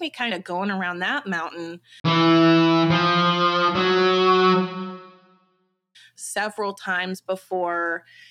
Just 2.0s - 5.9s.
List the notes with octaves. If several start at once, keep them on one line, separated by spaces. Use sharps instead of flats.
E3
F3
F#3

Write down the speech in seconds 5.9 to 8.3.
several times before